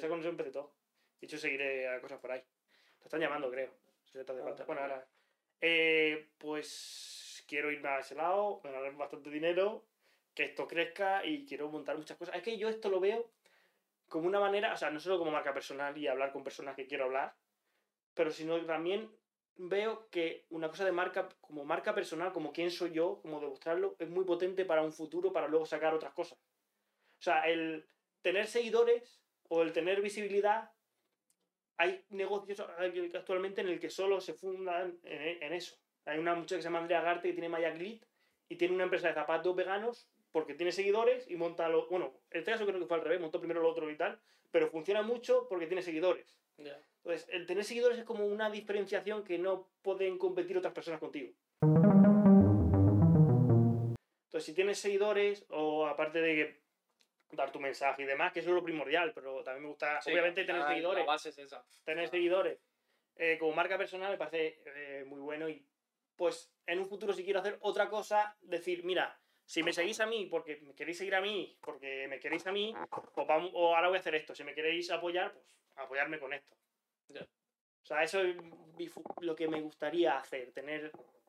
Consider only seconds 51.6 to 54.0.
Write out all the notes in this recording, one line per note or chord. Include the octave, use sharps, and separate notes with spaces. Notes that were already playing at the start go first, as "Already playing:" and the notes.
D#3
E3
G#3
G3
G#3
G3
G2
G#2
E2
G2
G#2
E3
D#3
B2
A#2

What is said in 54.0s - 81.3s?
Entonces, si tienes seguidores, o aparte de que dar tu mensaje y demás, que eso es lo primordial, pero también me gusta, Sí, obviamente, tener ah, seguidores La base es esa. tener Ah. seguidores eh, como marca personal me parece eh, muy bueno y pues en un futuro si quiero hacer otra cosa, decir, mira, si me seguís a mí porque me queréis seguir a mí, porque me queréis a mí, pues vamos, o ahora voy a hacer esto, si me queréis apoyar, pues apoyarme con esto. O sea, eso es lo que me gustaría hacer, tener